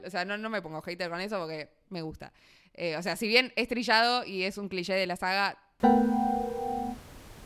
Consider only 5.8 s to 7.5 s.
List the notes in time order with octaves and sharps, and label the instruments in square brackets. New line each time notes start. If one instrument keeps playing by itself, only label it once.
[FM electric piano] A3 B3 A#4 B4 F#5 G5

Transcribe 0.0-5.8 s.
O sea, no, no me pongo hater con eso porque me gusta. Eh, o sea, si bien es trillado y es un cliché de la saga,